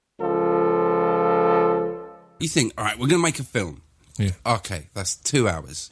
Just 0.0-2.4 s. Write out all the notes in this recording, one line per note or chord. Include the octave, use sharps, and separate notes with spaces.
C#2 F3 A4